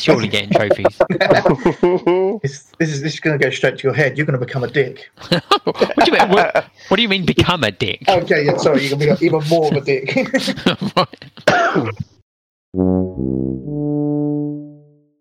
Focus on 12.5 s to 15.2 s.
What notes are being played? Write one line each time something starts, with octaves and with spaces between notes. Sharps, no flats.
F#2
C2
D3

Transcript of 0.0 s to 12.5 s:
surely getting trophies. This, this is this is going to go straight to your head. You're going to become a dick. what do you mean? What, what do you mean? Become a dick? Okay, yeah, sorry, you're going to become even more of a dick. Right.